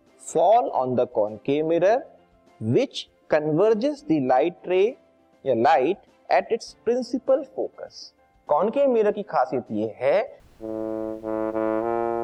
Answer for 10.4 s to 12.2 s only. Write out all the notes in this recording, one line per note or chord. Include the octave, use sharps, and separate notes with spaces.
A2
A2
A2
A#2